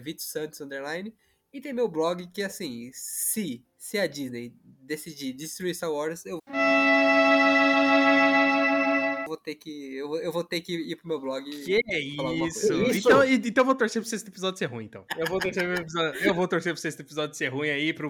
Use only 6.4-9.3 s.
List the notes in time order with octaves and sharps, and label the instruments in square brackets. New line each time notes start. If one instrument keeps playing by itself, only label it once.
[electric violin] C#4 E5